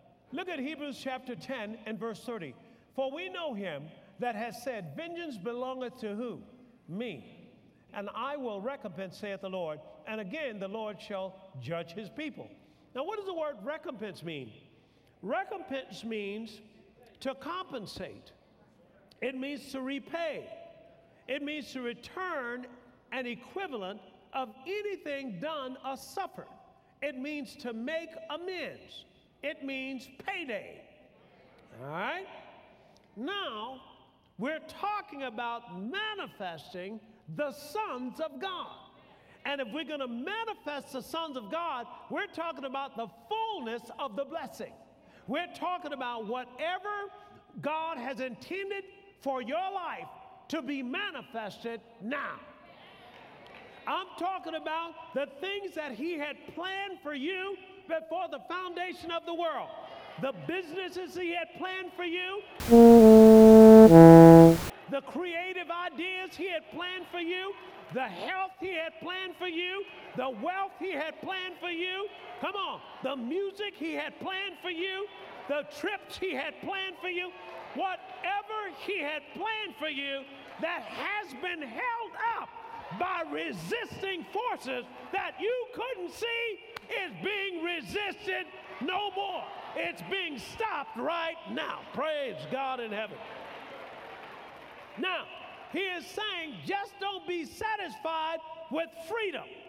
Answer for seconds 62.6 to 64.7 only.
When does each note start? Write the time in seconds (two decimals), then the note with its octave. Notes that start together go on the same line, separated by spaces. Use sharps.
62.70 A#3
63.00 A3
63.89 E3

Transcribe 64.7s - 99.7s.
the creative ideas He had planned for you, the health He had planned for you, the wealth He had planned for you. Come on, the music He had planned for you, the trips He had planned for you. Whatever He had planned for you that has been held up by resisting forces that you couldn't see is being resisted no more. It's being stopped right now. Praise God in heaven. Now, he is saying just don't be satisfied with freedom.